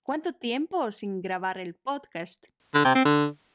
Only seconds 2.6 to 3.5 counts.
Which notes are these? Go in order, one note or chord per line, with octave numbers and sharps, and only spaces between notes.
D3
C3
C4
D3